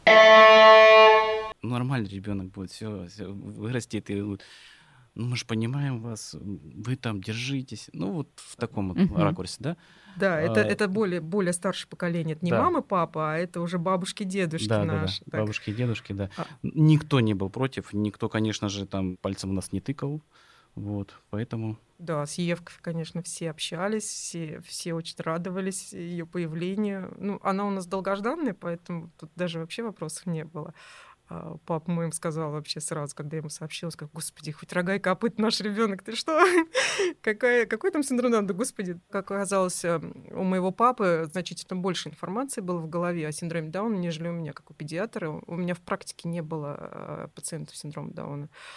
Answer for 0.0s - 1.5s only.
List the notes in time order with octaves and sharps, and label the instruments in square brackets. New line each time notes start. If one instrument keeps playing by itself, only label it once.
[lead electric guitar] A4 E5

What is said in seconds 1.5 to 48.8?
Ну, Нормальный ребенок будет, все, вырастет и вот, ну, мы же понимаем вас, вы там держитесь. Ну, вот в таком вот Мгм. ракурсе, да? Да, это, А, это более, более старшее поколение. Это не да. мама, папа, а это уже бабушки, дедушки да, да, да. наши. Так. Бабушки и дедушки, да. А- Никто не был против, никто, конечно же, там пальцем у нас не тыкал. Вот, поэтому... Да, с Евкой, конечно, все общались, все, все очень радовались ее появлению. Ну, она у нас долгожданная, поэтому тут даже вообще вопросов не было. А папа мой им сказал вообще сразу, когда я ему сообщила, сказал, господи, хоть рога и копыт наш ребенок, ты что? Какая, какой там синдром Дауна? Да, господи, как оказалось, э, у моего папы значительно больше информации было в голове о синдроме Дауна, нежели у меня, как у педиатра. У меня в практике не было э, пациентов с синдромом Дауна.